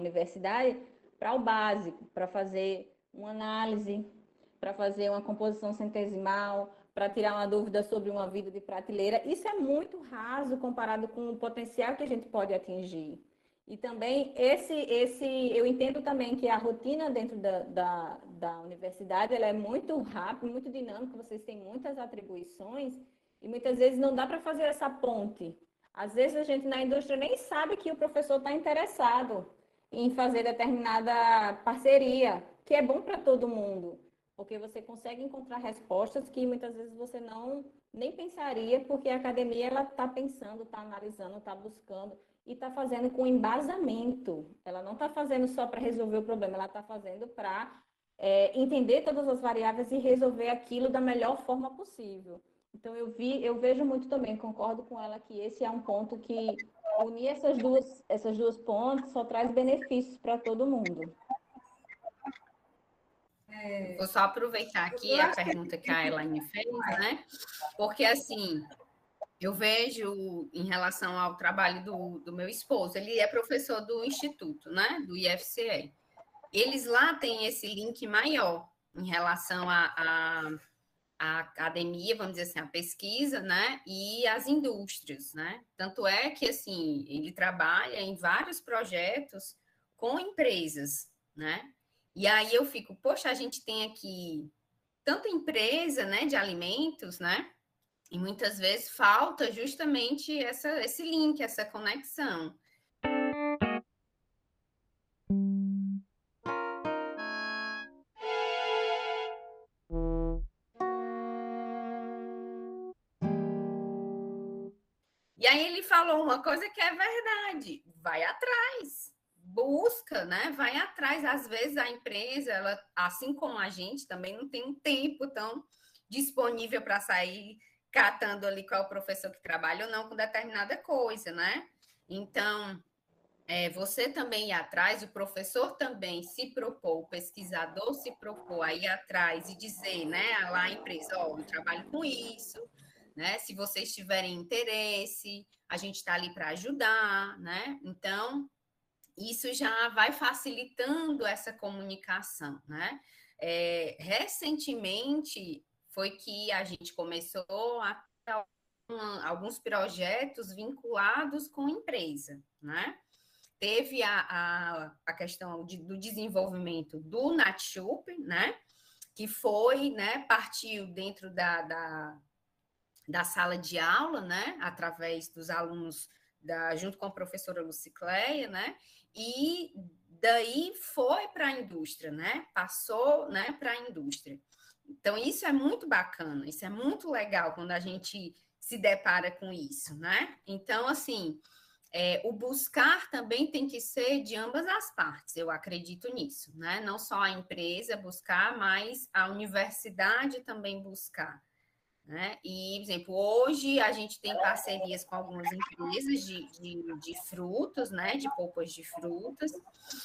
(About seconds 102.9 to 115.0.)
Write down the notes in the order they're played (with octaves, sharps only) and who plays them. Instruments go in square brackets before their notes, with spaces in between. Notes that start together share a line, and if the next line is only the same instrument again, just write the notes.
[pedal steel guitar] C4 D4 A4
D4
G#3 A#3 F#4 G#4 D#5
[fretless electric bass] G3
[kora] C#4 F4 [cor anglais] A#4
[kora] D#4 [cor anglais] A#4
[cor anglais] A3 [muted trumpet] G#5
[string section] A4 B4 F5 F#5 G#5
[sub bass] D#1 [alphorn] E3
[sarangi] A#3 [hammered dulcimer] F#4
[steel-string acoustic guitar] E3 G3 G#3 A#3 G4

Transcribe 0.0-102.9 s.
universidade para o básico, para fazer uma análise, para fazer uma composição centesimal, para tirar uma dúvida sobre uma vida de prateleira. Isso é muito raso comparado com o potencial que a gente pode atingir. E também esse, esse, eu entendo também que a rotina dentro da, da, da universidade ela é muito rápida, muito dinâmica, vocês têm muitas atribuições e muitas vezes não dá para fazer essa ponte. Às vezes a gente na indústria nem sabe que o professor está interessado em fazer determinada parceria, que é bom para todo mundo. Porque você consegue encontrar respostas que muitas vezes você não nem pensaria, porque a academia ela está pensando, está analisando, está buscando e está fazendo com embasamento. Ela não está fazendo só para resolver o problema, ela está fazendo para é, entender todas as variáveis e resolver aquilo da melhor forma possível. Então eu vi, eu vejo muito também, concordo com ela que esse é um ponto que unir essas duas, essas duas pontes só traz benefícios para todo mundo. É... Vou só aproveitar aqui a pergunta que a Elaine fez, né? Porque assim, eu vejo em relação ao trabalho do, do meu esposo, ele é professor do Instituto, né? Do IFCE. Eles lá têm esse link maior em relação a, a a academia, vamos dizer assim, a pesquisa, né, e as indústrias, né? Tanto é que, assim, ele trabalha em vários projetos com empresas, né? E aí eu fico, poxa, a gente tem aqui tanta empresa, né, de alimentos, né? E muitas vezes falta justamente essa, esse link, essa conexão.